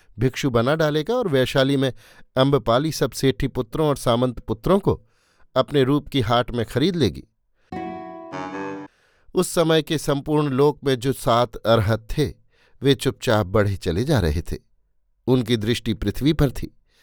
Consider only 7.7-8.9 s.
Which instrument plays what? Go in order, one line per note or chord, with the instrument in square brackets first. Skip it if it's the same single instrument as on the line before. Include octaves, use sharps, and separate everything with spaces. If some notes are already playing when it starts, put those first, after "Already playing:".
[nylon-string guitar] E4 F#4
[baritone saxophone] F#2 [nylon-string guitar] D3
[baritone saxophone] G2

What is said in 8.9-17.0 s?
उस समय के संपूर्ण लोक में जो सात अरहत थे, वे चुपचाप बढ़े चले जा रहे थे। उनकी दृष्टि पृथ्वी पर थी,